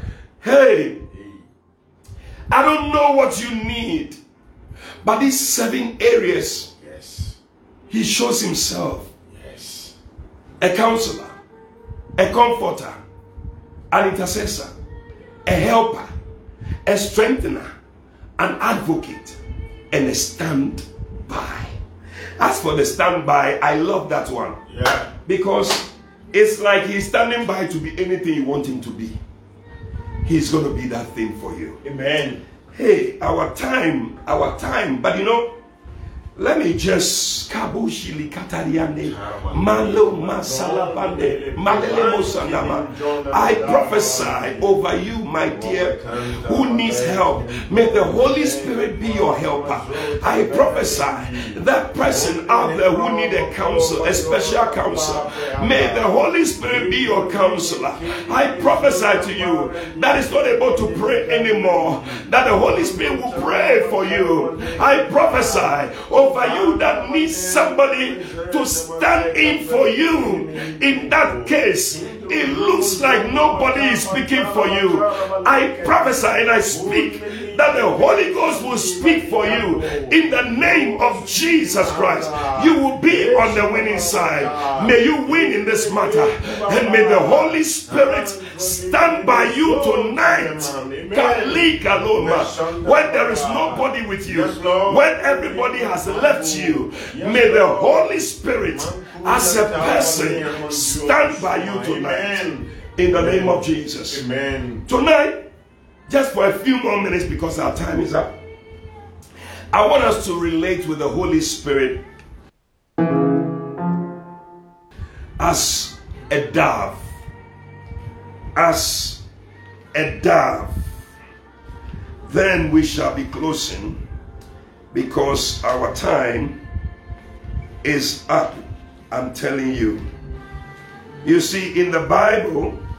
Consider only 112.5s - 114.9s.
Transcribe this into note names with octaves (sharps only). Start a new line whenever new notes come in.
E3
C#3
F3